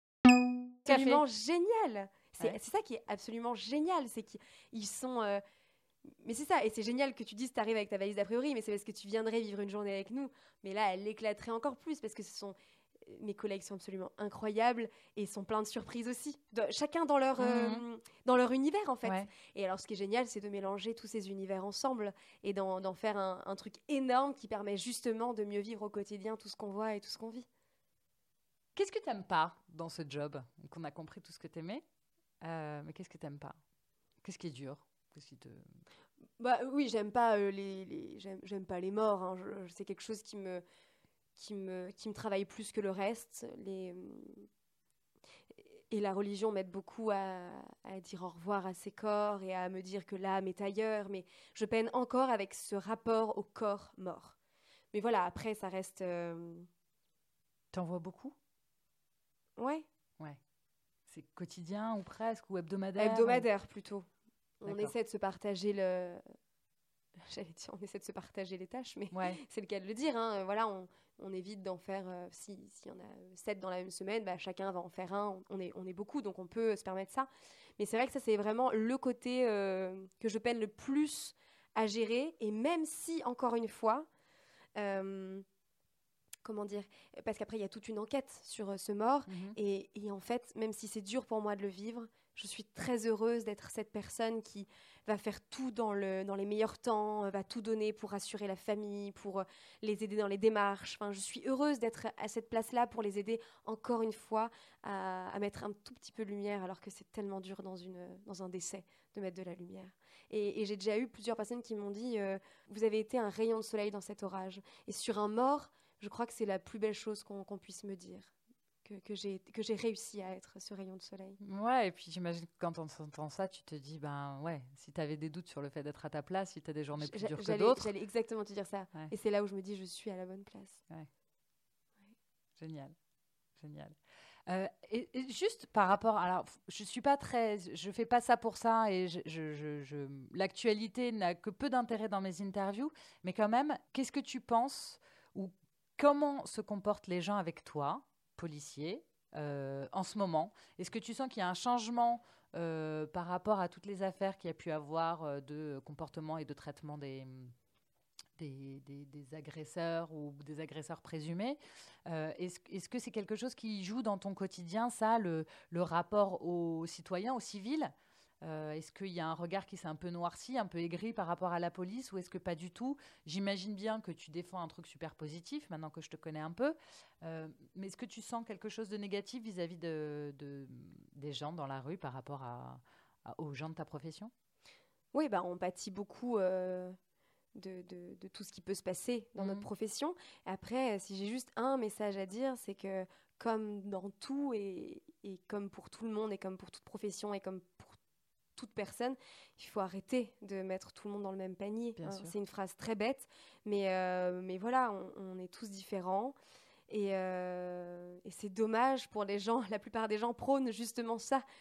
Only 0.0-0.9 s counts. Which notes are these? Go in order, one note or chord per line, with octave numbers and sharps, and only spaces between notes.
B3 D#7